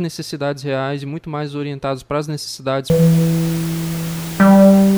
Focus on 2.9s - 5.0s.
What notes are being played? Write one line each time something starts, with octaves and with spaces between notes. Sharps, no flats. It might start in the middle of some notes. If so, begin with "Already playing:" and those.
Already playing: E3
G3